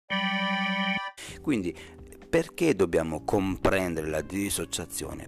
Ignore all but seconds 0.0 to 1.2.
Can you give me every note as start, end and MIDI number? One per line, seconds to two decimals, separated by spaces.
0.10 0.97 54
0.10 0.97 55
0.10 1.07 74
0.10 1.07 79
0.10 1.07 83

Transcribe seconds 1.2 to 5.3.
Quindi perché dobbiamo comprendere la dissociazione?